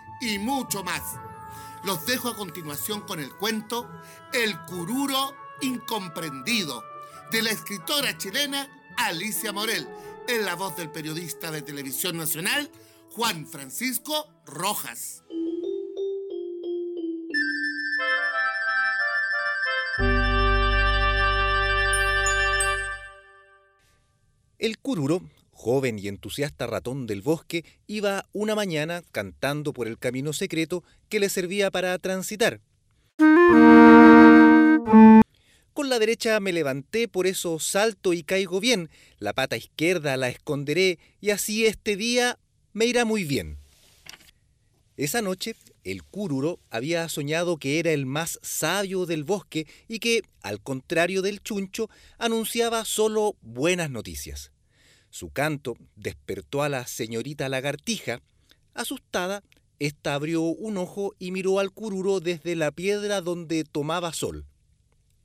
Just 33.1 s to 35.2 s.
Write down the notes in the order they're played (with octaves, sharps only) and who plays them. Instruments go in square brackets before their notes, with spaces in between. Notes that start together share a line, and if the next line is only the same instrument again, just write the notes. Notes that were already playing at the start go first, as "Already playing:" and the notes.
[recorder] D#4
F4
[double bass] A#3 [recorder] D#4
[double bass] A3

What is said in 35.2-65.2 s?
Con la derecha me levanté, por eso salto y caigo bien, la pata izquierda la esconderé y así este día me irá muy bien. Esa noche el cururo había soñado que era el más sabio del bosque y que, al contrario del chuncho, anunciaba solo buenas noticias. Su canto despertó a la señorita lagartija. Asustada, ésta abrió un ojo y miró al cururo desde la piedra donde tomaba sol.